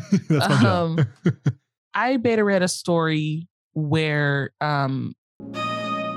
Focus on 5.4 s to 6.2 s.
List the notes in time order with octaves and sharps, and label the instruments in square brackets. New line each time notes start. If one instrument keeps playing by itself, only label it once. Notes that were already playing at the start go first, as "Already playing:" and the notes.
Already playing: [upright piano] A#2 F3 G#3 C#4
[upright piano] A#2 [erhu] D#5
[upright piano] F3 G#3 C#4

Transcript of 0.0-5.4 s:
Um. I beta read a story where um